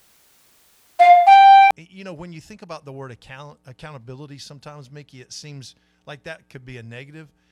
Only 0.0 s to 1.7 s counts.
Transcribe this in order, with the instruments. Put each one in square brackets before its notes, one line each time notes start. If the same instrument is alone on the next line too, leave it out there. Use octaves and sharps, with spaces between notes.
[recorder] F5
G5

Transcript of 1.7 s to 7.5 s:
You know, when you think about the word account accountability, sometimes Mickey, it seems like that could be a negative,